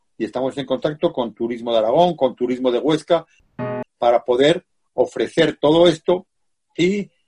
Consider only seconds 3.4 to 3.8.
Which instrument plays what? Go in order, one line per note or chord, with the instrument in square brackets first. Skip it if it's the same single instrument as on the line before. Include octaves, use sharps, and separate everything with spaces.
[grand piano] B2 G#3 D#5